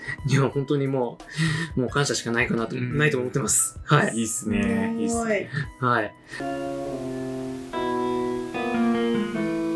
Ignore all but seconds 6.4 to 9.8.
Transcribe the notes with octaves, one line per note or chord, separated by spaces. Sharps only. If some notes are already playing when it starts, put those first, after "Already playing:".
Already playing: C#3 F4
C#3
C3
B2 E4
A#2 B3
A#3
A#3
G#3
E3 A3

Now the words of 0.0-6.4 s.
いや、本当にもう、もう感謝しかないかなと、うんないと思ってます。はい。いいっすね。いいっすね。はい。